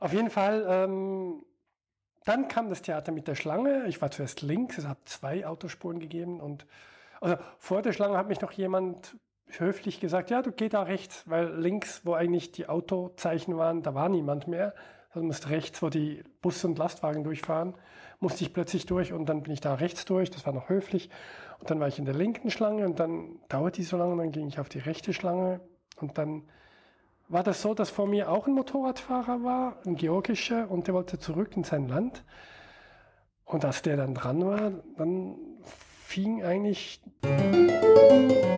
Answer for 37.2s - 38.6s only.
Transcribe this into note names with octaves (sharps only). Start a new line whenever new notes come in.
C#3
G3
F4
E5
A4
C#5
C4
C5
F#3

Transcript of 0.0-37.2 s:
Auf jeden Fall, ähm, dann kam das Theater mit der Schlange. Ich war zuerst links, es hat zwei Autospuren gegeben und also vor der Schlange hat mich noch jemand höflich gesagt, ja, du geh da rechts, weil links, wo eigentlich die Autozeichen waren, da war niemand mehr. Also musste rechts, wo die Busse und Lastwagen durchfahren, musste ich plötzlich durch und dann bin ich da rechts durch, das war noch höflich. Und dann war ich in der linken Schlange und dann dauerte die so lange und dann ging ich auf die rechte Schlange und dann war das so, dass vor mir auch ein Motorradfahrer war, ein georgischer, und der wollte zurück in sein Land. Und als der dann dran war, dann fing eigentlich